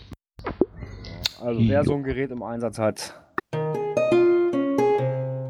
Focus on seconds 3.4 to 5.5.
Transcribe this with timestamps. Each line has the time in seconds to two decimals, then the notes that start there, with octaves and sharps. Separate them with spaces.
3.53 D#3
3.74 G#4
3.97 D#5
4.12 F4
4.53 C#4
4.78 G#4
4.98 C3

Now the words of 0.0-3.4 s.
Also wer so ein Gerät im Einsatz hat,